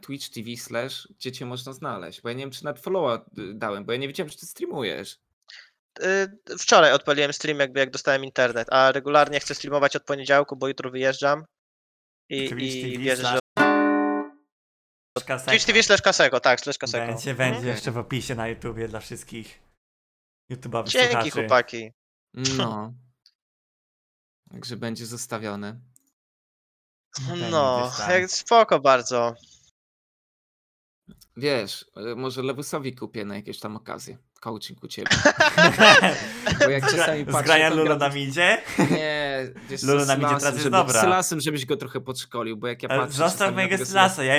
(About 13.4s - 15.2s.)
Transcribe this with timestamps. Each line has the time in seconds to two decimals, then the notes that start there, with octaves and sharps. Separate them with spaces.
13.57 G#3 D4 F#4